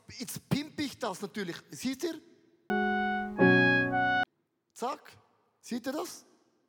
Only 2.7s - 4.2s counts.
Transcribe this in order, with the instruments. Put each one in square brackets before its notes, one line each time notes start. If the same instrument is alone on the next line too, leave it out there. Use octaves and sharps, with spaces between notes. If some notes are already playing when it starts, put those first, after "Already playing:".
Already playing: [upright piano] G#3 F#4 [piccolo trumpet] F#5
[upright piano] B2 F#3 C#4 F#4 [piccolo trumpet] G#5
[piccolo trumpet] F#5